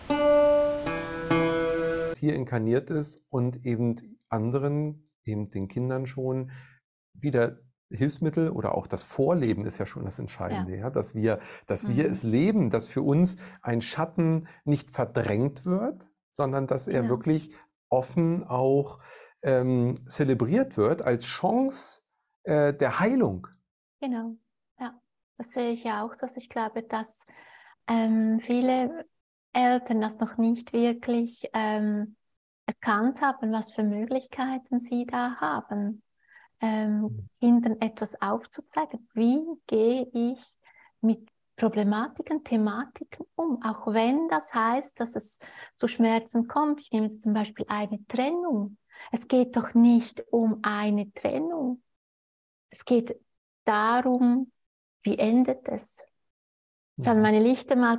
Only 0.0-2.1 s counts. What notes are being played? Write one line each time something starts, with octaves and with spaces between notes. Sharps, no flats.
D4
E3
E3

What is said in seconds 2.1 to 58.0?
hier inkarniert ist und eben anderen, eben den Kindern schon, wieder Hilfsmittel oder auch das Vorleben ist ja schon das Entscheidende, ja. ja dass wir, dass mhm. wir es leben, dass für uns ein Schatten nicht verdrängt wird, sondern dass er genau. wirklich offen auch ähm, zelebriert wird als Chance äh, der Heilung. Genau, ja, das sehe ich ja auch, dass ich glaube, dass ähm, viele Eltern das noch nicht wirklich ähm, erkannt haben, was für Möglichkeiten sie da haben ähm. Kindern etwas aufzuzeigen. Wie gehe ich mit Problematiken, Thematiken um, auch wenn das heißt, dass es zu Schmerzen kommt. Ich nehme jetzt zum Beispiel eine Trennung. Es geht doch nicht um eine Trennung. Es geht darum, wie endet es? Das haben mhm. meine Lichter mal